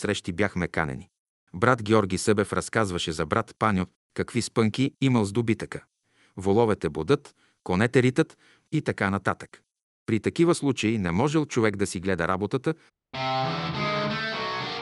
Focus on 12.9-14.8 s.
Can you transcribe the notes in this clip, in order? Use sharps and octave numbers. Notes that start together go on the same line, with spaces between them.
C3
E2 D3
D3 G#3
A3
B1 F#3
D4 A#4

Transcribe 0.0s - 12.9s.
срещи бяхме канени. Брат Георги Събев разказваше за брат Паню какви спънки имал с добитъка. Воловете бодат, конете ритат и така нататък. При такива случаи не можел човек да си гледа работата